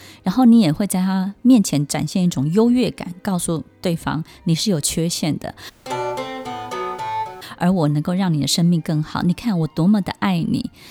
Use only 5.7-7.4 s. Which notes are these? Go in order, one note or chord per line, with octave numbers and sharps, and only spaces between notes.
C4
B2 D4
A3 C4
A2 B3
F#3 A3 B3
A2 A3
F#3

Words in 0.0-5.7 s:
然后你也会在他面前展现一种优越感，告诉对方你是有缺陷的，